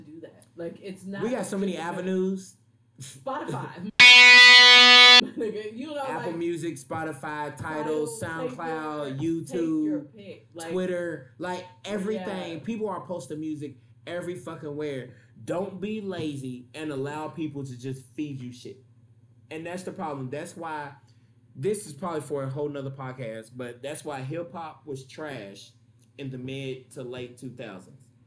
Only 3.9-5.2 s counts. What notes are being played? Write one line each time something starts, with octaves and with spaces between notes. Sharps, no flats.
B3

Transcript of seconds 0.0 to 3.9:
do that. Like it's not. We got so many avenues. Spotify,